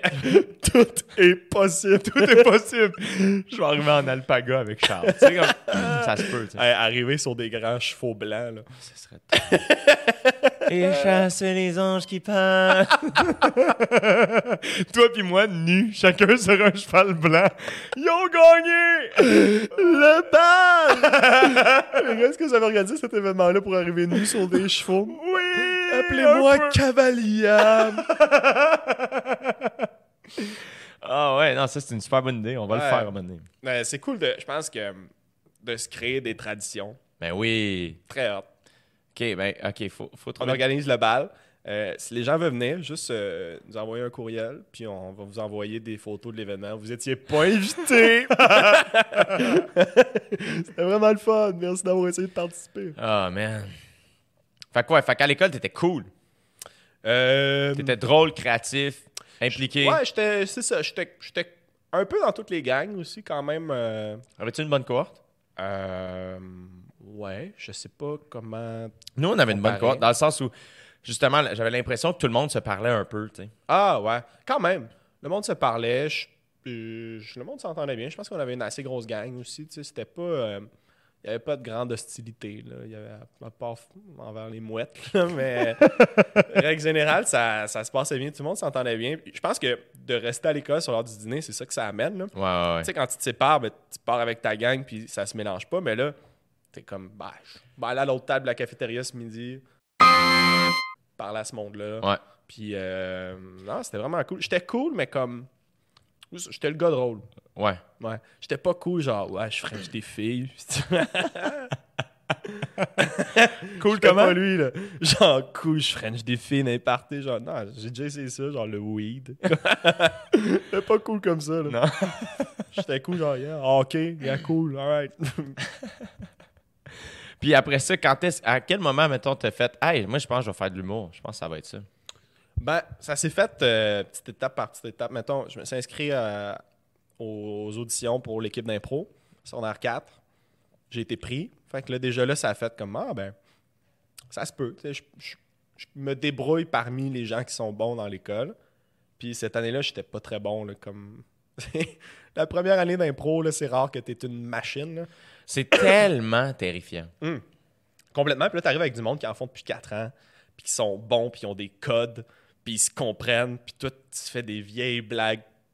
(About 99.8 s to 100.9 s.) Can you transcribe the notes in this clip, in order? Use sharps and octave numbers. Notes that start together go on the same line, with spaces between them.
F3 C4 C6 D#6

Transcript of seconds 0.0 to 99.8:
Tout est possible. Tout est possible. Je vais arriver en alpaga avec Charles. Tu sais, comme, ça se peut, tu sais. Hey, arriver sur des grands chevaux blancs, là. Ce serait Et chasse les anges qui passent. Toi puis moi, nus, chacun sur un cheval blanc. Ils ont gagné! Le bal! Est-ce que vous avez organisé cet événement-là pour arriver nus sur des chevaux? Oui! Appelez-moi. Cavalier! Ah ouais, non, ça c'est une super bonne idée. On va le faire à un moment donné. C'est cool, de, je pense que de se créer des traditions. Ben oui. Très hâte. OK, ben, OK, faut, faut On trouver... organise le bal. Euh, si les gens veulent venir, juste euh, nous envoyer un courriel, puis on va vous envoyer des photos de l'événement. Vous étiez pas invités! C'était vraiment le fun. Merci d'avoir essayé de participer. Ah, man. Fait quoi? Fait qu'à l'école, t'étais cool. Euh, T'étais drôle, créatif, impliqué. Ouais, j'étais, c'est ça. J'étais, j'étais un peu dans toutes les gangs aussi, quand même. euh, Avais-tu une bonne cohorte? euh, ouais, je sais pas comment. Nous, on avait une bonne cohorte, dans le sens où, justement, j'avais l'impression que tout le monde se parlait un peu, tu sais. Ah, ouais, quand même. Le monde se parlait. euh, je- le monde s'entendait bien. Je pense qu'on avait une assez grosse gang aussi. tu sais, C'était pas. Il n'y avait pas de grande hostilité. Là. Il y avait, à part envers les mouettes. là, mais, règle générale, ça, ça se passait bien. Tout le monde s'entendait bien. Je pense que de rester à l'école sur l'heure du dîner, c'est ça que ça amène. Là. Ouais, ouais, ouais. Tu sais, quand tu te sépares, ben, tu pars avec ta gang, puis ça se mélange pas. Mais là, t'es comme, bah, vais aller à l'autre table de la cafétéria ce midi,